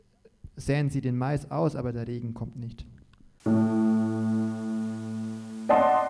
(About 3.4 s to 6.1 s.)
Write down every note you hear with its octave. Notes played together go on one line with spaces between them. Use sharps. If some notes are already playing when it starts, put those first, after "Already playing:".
A2
D5 D#5 F#5 A5 C6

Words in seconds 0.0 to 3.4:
säen sie den Mais aus, aber der Regen kommt nicht.